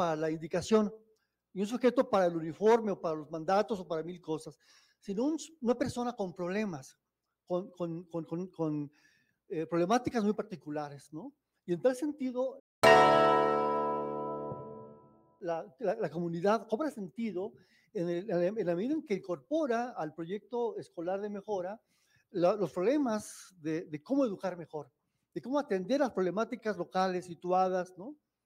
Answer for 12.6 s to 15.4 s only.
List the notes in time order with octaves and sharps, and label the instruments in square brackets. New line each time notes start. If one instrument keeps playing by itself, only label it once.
[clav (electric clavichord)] D2 D3 A#5 [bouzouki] E4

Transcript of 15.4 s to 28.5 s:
la, la, comunidad cobra sentido en, en, la medida en que incorpora al proyecto escolar de mejora los problemas de, cómo educar mejor, de cómo atender las problemáticas locales situadas, ¿no?